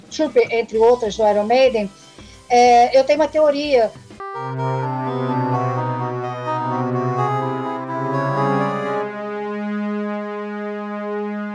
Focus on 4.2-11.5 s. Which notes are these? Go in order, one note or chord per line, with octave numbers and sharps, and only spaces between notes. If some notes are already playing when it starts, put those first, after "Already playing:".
Already playing: G4
C3 A#4
A#4
D4
B2 B3
D4
F#4
D#4
F#4
D#5
C3 D#4
F#4
F#4
G#4
E4
E4
C#3 E4
C#5
G3
G#4
G#3 D5
C#4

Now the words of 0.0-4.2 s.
Trooper, entre outras, do Iron Maiden. É, eu tenho uma teoria.